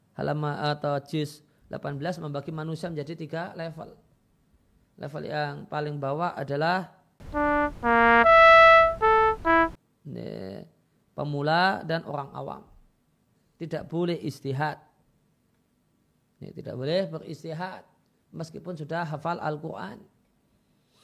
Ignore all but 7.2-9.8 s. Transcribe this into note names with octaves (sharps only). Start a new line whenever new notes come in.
D4
A#3
E5
A4
E4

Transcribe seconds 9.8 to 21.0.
ya, pemula dan orang awam. Tidak boleh istihad. Ini tidak boleh beristihad meskipun sudah hafal Al-Quran.